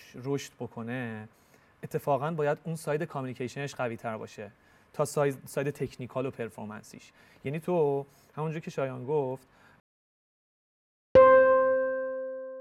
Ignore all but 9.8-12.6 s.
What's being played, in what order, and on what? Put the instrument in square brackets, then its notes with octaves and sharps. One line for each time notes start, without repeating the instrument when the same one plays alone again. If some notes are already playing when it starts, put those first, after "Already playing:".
[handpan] C5